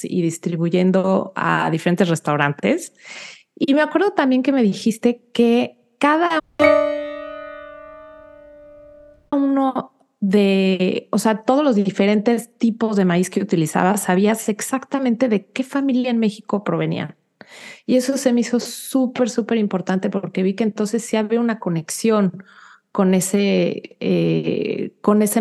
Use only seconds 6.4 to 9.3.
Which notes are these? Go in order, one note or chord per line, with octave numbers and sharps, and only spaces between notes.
D4 D#5 C#7